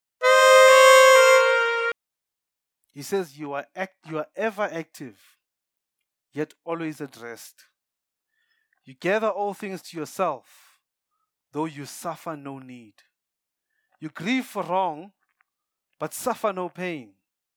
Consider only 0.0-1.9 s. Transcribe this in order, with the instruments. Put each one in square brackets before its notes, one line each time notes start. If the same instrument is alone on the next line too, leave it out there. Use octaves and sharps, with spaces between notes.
[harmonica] C5 [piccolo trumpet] D#5
[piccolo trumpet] C#5
A#4